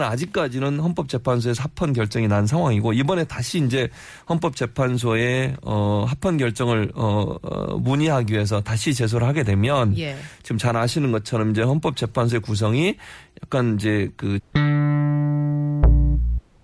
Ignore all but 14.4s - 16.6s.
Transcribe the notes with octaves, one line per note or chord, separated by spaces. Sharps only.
D3
A#1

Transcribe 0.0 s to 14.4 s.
아직까지는 헌법재판소에서 합헌 결정이 난 상황이고 이번에 다시 이제 헌법재판소에 어 합헌 결정을 어, 어 문의하기 위해서 다시 제소를 하게 되면 예. 지금 잘 아시는 것처럼 이제 헌법재판소의 구성이 약간 이제 그